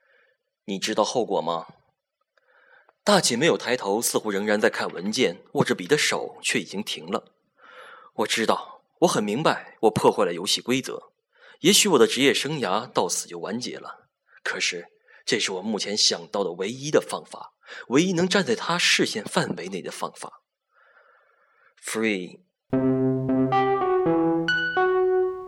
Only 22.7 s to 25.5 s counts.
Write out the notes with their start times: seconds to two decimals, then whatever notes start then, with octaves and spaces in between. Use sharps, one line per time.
22.73 C3
23.29 C3
23.52 G4
23.81 F#4
24.06 E3
24.48 F#6
24.77 F#4